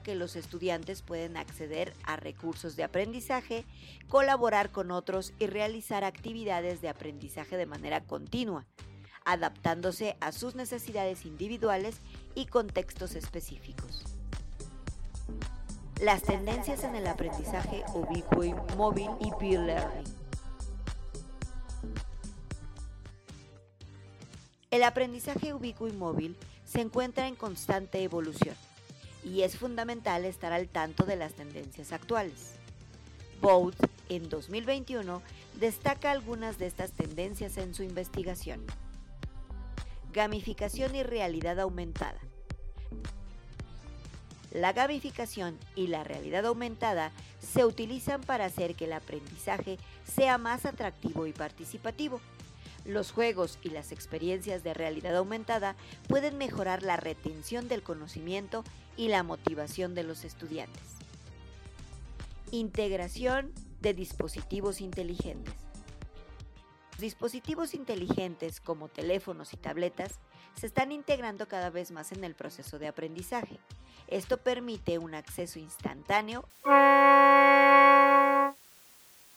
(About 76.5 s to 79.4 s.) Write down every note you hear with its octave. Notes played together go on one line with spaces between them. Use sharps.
C#4 C5 C#6